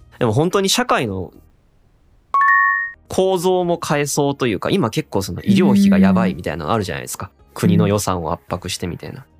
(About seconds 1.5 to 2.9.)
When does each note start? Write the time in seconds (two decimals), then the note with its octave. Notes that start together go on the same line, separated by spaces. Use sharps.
2.34 C#6
2.41 A6
2.48 A#6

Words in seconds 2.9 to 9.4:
構造も変えそうというか、今結構その医療費がやばいみたいなのあるじゃないですか。国の予算を圧迫してみたい